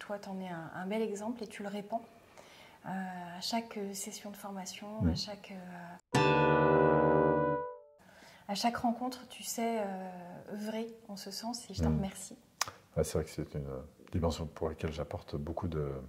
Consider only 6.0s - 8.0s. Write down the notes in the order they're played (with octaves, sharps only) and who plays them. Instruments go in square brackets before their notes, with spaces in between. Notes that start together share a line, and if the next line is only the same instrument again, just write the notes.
[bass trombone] D#2 [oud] D3 [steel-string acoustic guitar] G4 A5 [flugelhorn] B4